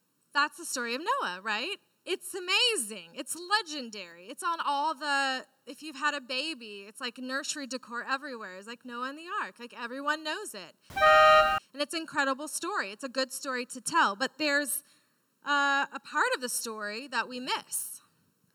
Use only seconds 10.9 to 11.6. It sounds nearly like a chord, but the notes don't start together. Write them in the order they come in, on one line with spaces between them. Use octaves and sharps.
G5 D#5 F6